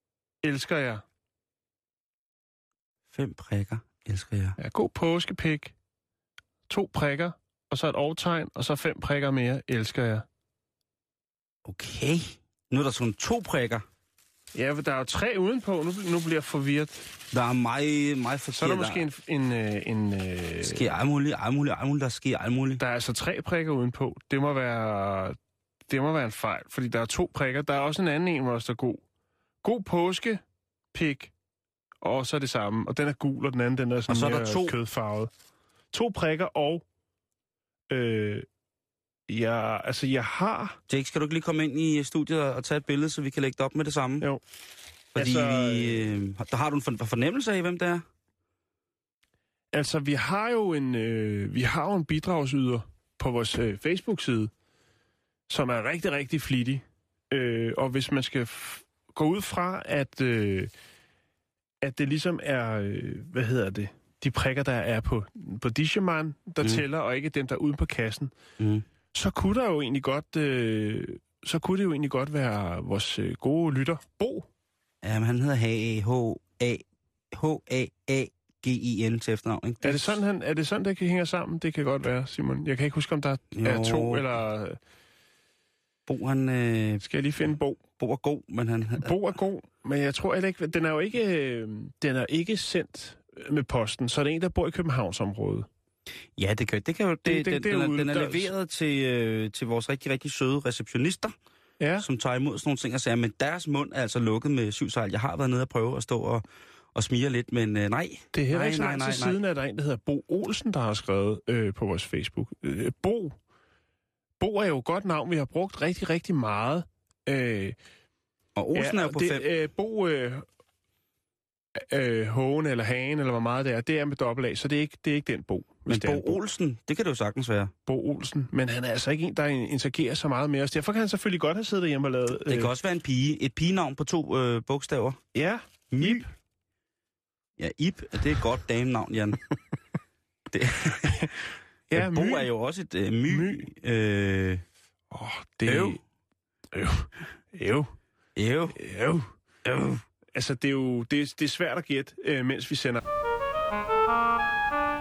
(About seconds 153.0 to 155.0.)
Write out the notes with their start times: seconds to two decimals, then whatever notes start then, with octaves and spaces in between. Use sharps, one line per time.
153.06 D5
153.24 A#4
153.40 C#5
153.53 D#5
153.71 G#3
153.89 A4
154.07 A#3
154.38 G#5
154.71 D4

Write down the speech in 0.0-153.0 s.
elsker jeg. Fem prikker, elsker jeg. Ja, god påskepik, to prikker, og så et overtegn, og så fem prikker mere, elsker jeg. Okay. Nu er der sådan to prikker. Ja, for der er jo tre udenpå, nu, nu bliver jeg forvirret. Der er meget, meget forkert. Så er der måske en... en, øh, en øh, sker alt muligt, alt muligt, alt muligt, der sker alt muligt. Der er altså tre prikker udenpå. Det må være, det må være en fejl, fordi der er to prikker. Der er også en anden en, hvor der står god. God påske, pik, og så er det samme. Og den er gul, og den anden den er sådan Og så er der to. kødfarvet. To prikker, og øh, ja, altså jeg har... Jake, skal du ikke lige komme ind i studiet og tage et billede, så vi kan lægge det op med det samme? Jo. Fordi Altså, vi, øh, der har du en for- fornemmelse af, hvem det er? Altså, vi har jo en, øh, vi har jo en bidragsyder på vores øh, Facebook-side, som er rigtig, rigtig flittig. Øh, og hvis man skal f- gå ud fra, at, øh, at det ligesom er, øh, hvad hedder det, de prikker, der er på, på Disheman, der Mm. tæller, og ikke dem, der er ude på kassen, Mm. så kunne der jo egentlig godt, øh, så kunne det jo egentlig godt være vores øh, gode lytter, Bo. Jamen, han hedder H-A-H-A H-A-A-G-I-N til efternavn, ikke? Er det sådan, han, er det sådan, det kan hænge sammen? Det kan godt være, Simon. Jeg kan ikke huske, om der er Jo. to, eller... Bo, han... Øh, Skal jeg lige finde Bo? Bo er god, men han... Bo er god, men jeg tror heller ikke... Den er jo ikke, øh, den er ikke sendt med posten, så er det en, der bor i Københavnsområdet. Ja, det kan, det kan jo... Det, det- den, det er den, er, den er leveret til, øh, til vores rigtig, rigtig søde receptionister, Ja, som tager imod sådan nogle ting og siger, men deres mund er altså lukket med syv sejl. Jeg har været nede og prøve at stå og, og smiger lidt, men øh, nej. Det er heller ikke så nej, lang nej, tid nej. siden, at der er en, der hedder Bo Olsen, der har skrevet øh, på vores Facebook. Øh, Bo. Bo er jo et godt navn, vi har brugt rigtig, rigtig meget. Øh, Og Olsen er jo på det, fem. Øh, Bo øh, øh, Hågen eller Hagen, eller hvor meget det er, det er med dobbelt A, så det er ikke, det er ikke den Bo. Men en Bo Olsen, det kan det jo sagtens være. Bo Olsen. Men han er altså ikke en, der interagerer så meget med os. Derfor kan han selvfølgelig godt have siddet derhjemme og lavet... Det kan også være en pige. Et pigenavn på to øh, bogstaver. Ja, My. Ja, Ib, det er et godt damenavn, Jan. det, ja, ja, Bo My. er jo også et øh, my. My. Øh, Åh, det Øv. Øv. Øv. Ev. Øv. Ev. Altså, det er jo det er, det er svært at gætte, øh, mens vi sender